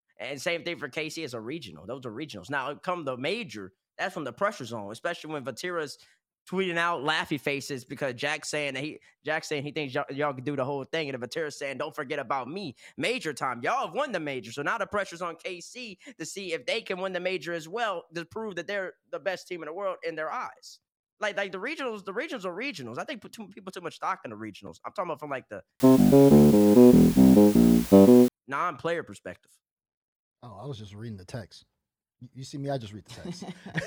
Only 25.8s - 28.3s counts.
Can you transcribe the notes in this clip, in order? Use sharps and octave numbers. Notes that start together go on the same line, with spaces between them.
C3
G1
C#3
D2
G#2
B2
E1
C2
G#2
A#1
G2
B2